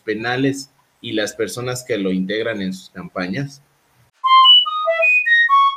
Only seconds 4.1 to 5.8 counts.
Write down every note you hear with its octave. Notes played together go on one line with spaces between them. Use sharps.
C6
F#7
D#6
E5
D#7
A#6
C#6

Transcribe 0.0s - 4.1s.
penales y las personas que lo integran en sus campañas?